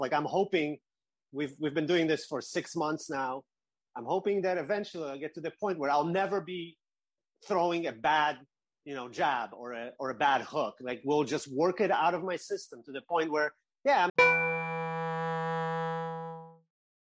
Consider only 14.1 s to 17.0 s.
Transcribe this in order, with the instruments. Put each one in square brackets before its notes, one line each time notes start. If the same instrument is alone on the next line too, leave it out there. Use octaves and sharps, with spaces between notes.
[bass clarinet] E3 [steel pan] B4 [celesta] D7